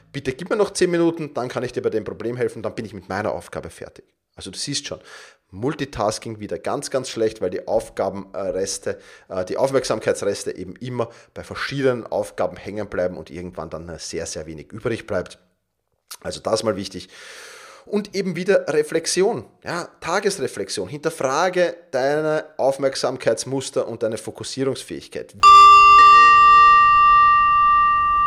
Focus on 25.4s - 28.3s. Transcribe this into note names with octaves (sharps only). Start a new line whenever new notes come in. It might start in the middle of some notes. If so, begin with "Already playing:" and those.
D6
A#6